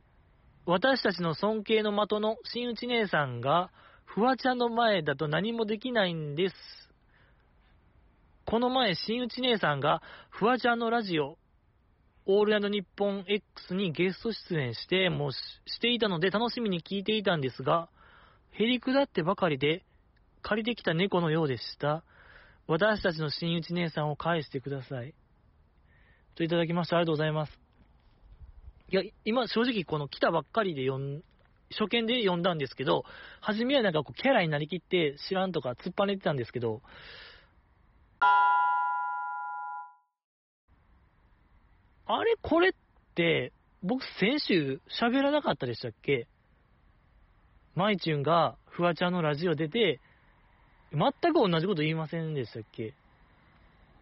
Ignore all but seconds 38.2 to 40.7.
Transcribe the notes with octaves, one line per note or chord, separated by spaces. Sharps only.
G#5 B5 F6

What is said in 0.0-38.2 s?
私たちの尊敬の的の新内姉さんが、フワちゃんの前だと何もできないんです。この前、新内姉さんが、フワちゃんのラジオ、オールナイトニッポン X にゲスト出演して、もうしていたので楽しみに聞いていたんですが、へりくだってばかりで、借りてきた猫のようでした。私たちの新内姉さんを返してください。といただきました。ありがとうございます。いや、今正直この来たばっかりで読ん、初見で読んだんですけど、初めはなんかこうキャラになりきって知らんとか突っ張ねてたんですけど、